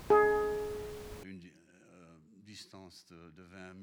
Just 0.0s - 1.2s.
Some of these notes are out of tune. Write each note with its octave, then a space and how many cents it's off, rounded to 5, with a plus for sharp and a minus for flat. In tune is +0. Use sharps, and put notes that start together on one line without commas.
G#4 +20